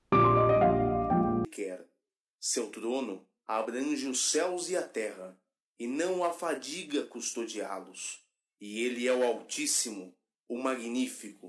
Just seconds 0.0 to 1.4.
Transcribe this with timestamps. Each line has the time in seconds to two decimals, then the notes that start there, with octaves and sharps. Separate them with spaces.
0.12 A#1 A#2 G3 D6
0.24 C6
0.36 D#5
0.49 D#5
0.61 A#1 A#2 G3 F5
1.10 A#1 A#2 F3 G#3 G5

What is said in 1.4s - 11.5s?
quer. Seu trono abrange os céus e a terra, e não a fadiga custodiá-los. E ele é o Altíssimo, o Magnífico.